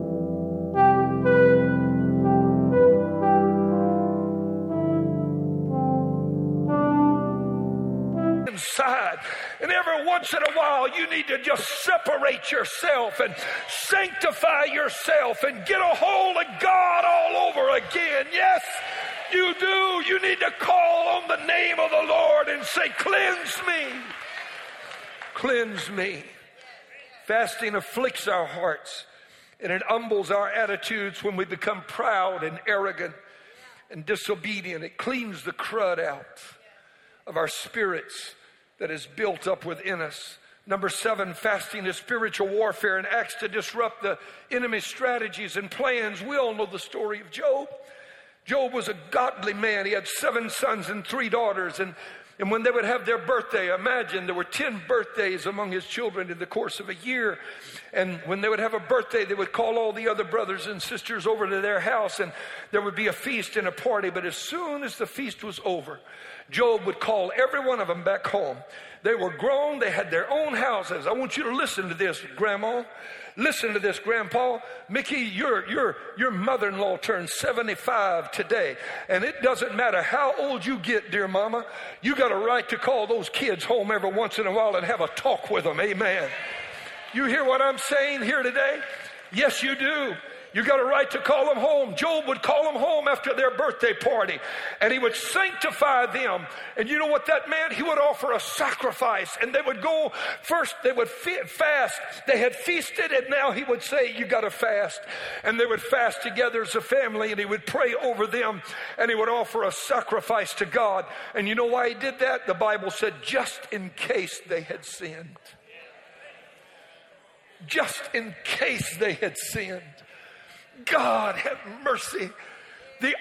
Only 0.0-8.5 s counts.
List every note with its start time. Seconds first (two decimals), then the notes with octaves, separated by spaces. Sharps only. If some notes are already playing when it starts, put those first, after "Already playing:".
Already playing: F2 E3 G3
0.74 F2 C3 E3 G3 G4
1.24 B4
2.23 G4
2.71 G2 E3 G3 B4
3.21 G4
3.70 F4
4.69 G2 D3 F3 E4
5.68 C4
6.67 E2 C3 G3 D4
8.15 E4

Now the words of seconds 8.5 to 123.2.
inside. And every once in a while, you need to just separate yourself and sanctify yourself and get a hold of God all over again. Yes, you do. You need to call on the name of the Lord and say, Cleanse me. Cleanse me. Fasting afflicts our hearts. And it humbles our attitudes when we become proud and arrogant and disobedient. It cleans the crud out of our spirits that is built up within us. Number seven, fasting is spiritual warfare and acts to disrupt the enemy's strategies and plans. We all know the story of Job. Job was a godly man. He had seven sons and three daughters. And and when they would have their birthday, imagine there were 10 birthdays among his children in the course of a year. And when they would have a birthday, they would call all the other brothers and sisters over to their house and there would be a feast and a party. But as soon as the feast was over, Job would call every one of them back home. They were grown, they had their own houses. I want you to listen to this, Grandma. Listen to this, Grandpa. Mickey, your, your, your mother in law turned 75 today. And it doesn't matter how old you get, dear mama, you got a right to call those kids home every once in a while and have a talk with them. Amen. You hear what I'm saying here today? Yes, you do. You got a right to call them home. Job would call them home after their birthday party and he would sanctify them. And you know what that meant? He would offer a sacrifice and they would go first, they would fast. They had feasted and now he would say, you got to fast. And they would fast together as a family and he would pray over them and he would offer a sacrifice to God. And you know why he did that? The Bible said, just in case they had sinned. Just in case they had sinned. God have mercy. The